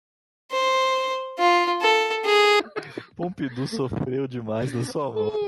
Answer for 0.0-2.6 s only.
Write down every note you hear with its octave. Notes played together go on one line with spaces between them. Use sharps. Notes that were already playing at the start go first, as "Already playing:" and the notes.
C5
F4
A4
G#4